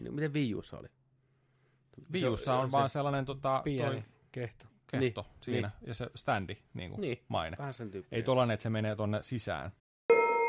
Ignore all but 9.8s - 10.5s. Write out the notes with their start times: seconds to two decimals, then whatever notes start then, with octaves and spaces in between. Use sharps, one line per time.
10.10 A#4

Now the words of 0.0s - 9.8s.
niin. miten Viijussa oli? Viussa on se- vaan sellainen tota, Pieni toi kehto. kehto Niin, siinä, ja se standi, niin kuin Niin, maine. vähän sen. Ei tollanen, että se menee tonne sisään.